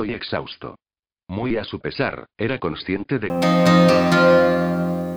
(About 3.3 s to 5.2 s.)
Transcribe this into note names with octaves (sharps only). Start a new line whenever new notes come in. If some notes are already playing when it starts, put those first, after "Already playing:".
Already playing: F2 C4
F3 D#4
F2 D#4
F2 G4
F3 F4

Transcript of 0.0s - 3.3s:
y exhausto. Muy a su pesar, era consciente de